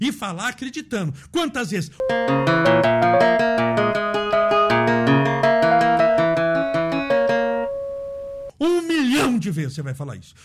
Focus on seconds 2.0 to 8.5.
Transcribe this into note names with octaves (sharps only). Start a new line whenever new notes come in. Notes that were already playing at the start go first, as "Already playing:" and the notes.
Already playing: C5
A#3
C#3
E3
A#2 C#5
A#2 E5
F3 F5
C#5
A#3 E5
A#3
A#2
G#3
G#3
G#4
G#3 E5
G#4
A#2
A#3
C#3
A#3
A#3 E5
E3
F5
A#3
A#3 E5
E3
E3
C#4
E3
C#4
A#3 C#5
A#3